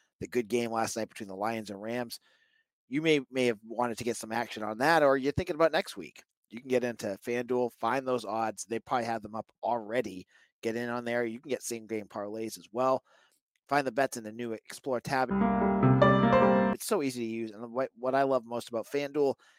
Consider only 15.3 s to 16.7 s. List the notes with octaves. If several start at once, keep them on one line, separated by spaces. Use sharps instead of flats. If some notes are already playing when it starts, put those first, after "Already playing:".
Already playing: C2 G3
A#3
G3
C3
G3 D5
A#3
C5
G3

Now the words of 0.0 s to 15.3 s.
the good game last night between the Lions and Rams. You may may have wanted to get some action on that, or you're thinking about next week. You can get into FanDuel, find those odds. They probably have them up already Get in on there. You can get same game parlays as well. Find the bets in the new Explore tab.